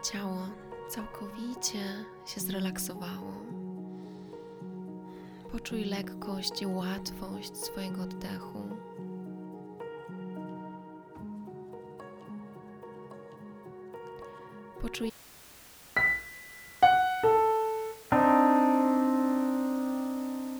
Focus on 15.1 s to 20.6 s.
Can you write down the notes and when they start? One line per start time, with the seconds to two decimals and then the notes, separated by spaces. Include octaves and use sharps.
15.97 B6
16.83 F#5
17.23 A4
18.12 C4 D4 D#4